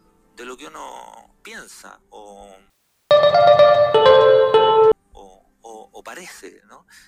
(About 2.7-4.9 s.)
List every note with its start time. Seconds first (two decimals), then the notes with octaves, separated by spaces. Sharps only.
3.11 D5
3.23 D5
3.34 F5
3.47 D5
3.59 D5
3.94 A4
4.06 C5
4.54 A4